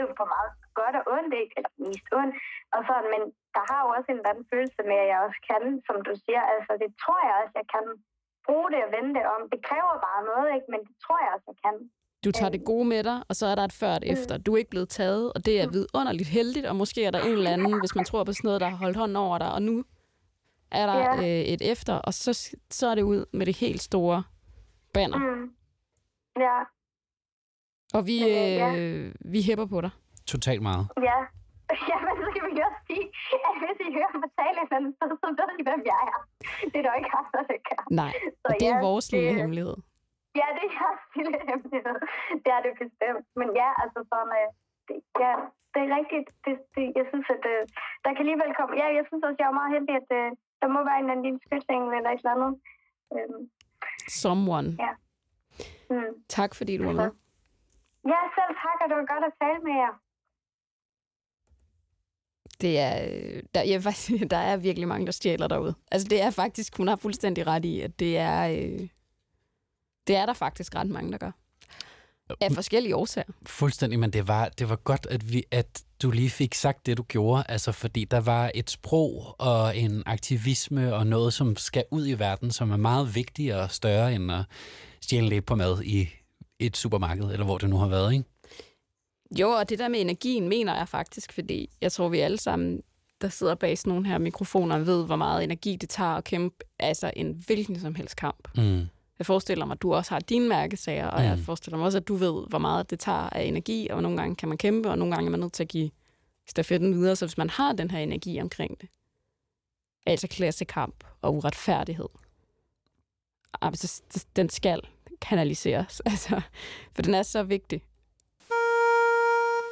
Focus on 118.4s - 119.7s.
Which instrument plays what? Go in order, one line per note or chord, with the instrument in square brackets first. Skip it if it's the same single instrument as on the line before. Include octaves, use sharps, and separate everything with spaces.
[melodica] A#4